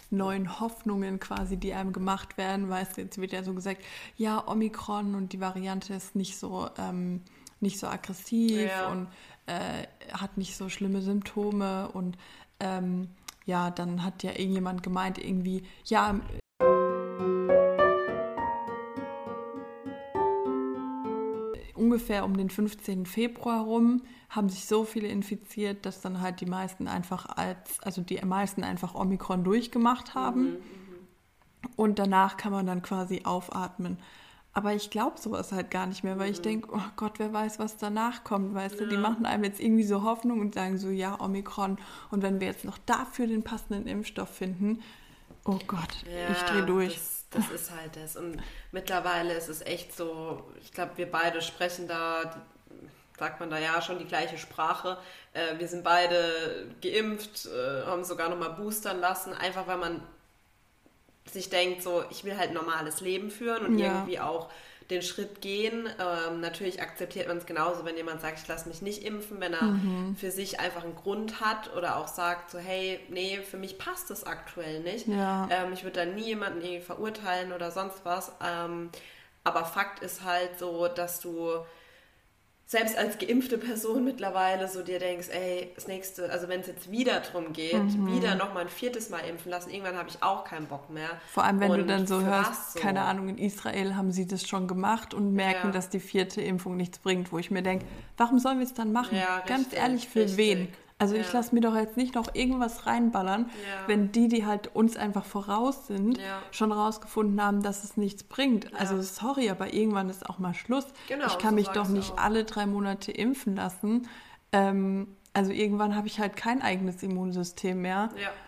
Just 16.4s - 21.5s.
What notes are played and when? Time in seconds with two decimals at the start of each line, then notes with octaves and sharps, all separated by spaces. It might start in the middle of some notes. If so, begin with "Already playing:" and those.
16.60 F#3 C5
16.89 A#3
17.19 F#3
17.49 C#4 C#5
17.78 F#4 D5
18.08 A#3 E5
18.37 C#4 A#5
18.67 A#3
18.96 C#4
19.26 A#3
19.56 C#4
19.86 C#4
20.15 G4 A5
20.45 C4
20.74 C4
21.04 A3
21.33 A3